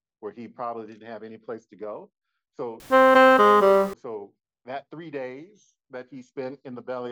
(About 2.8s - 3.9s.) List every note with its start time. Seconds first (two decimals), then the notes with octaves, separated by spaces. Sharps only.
2.92 C4
3.15 C4
3.38 G#3
3.61 G3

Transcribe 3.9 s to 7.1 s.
so that three days that he spent in the belly